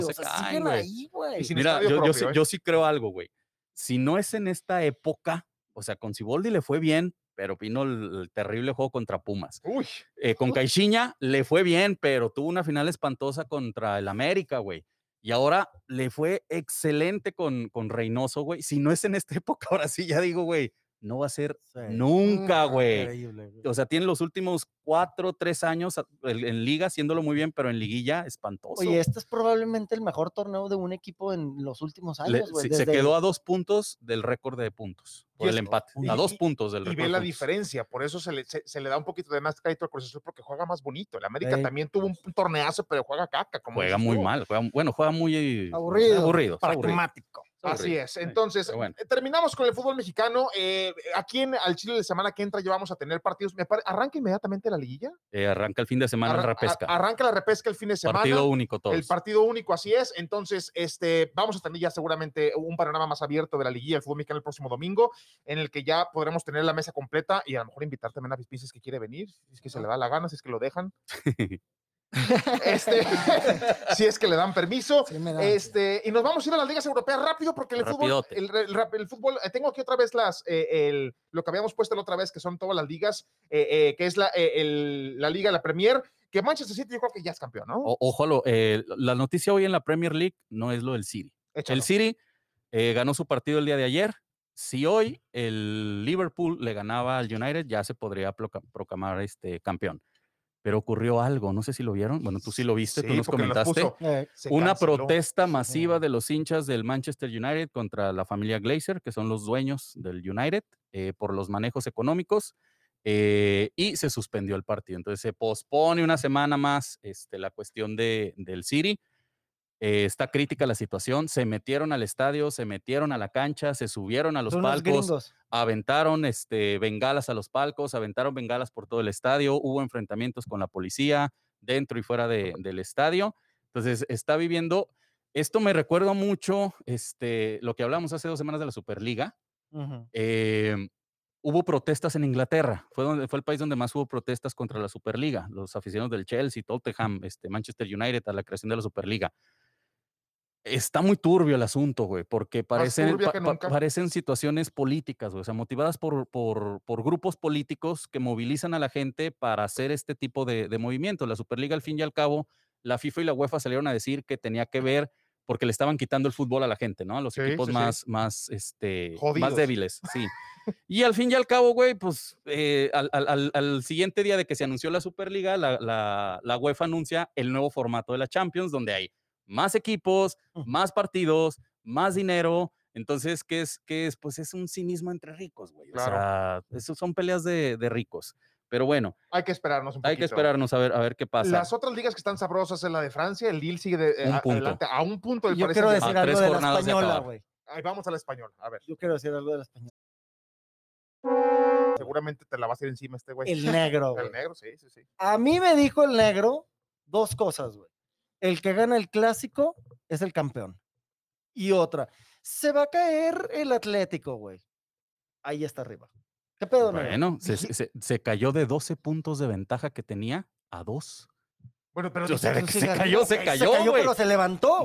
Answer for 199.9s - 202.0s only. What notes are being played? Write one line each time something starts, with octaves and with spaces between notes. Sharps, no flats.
C4 C#4 B4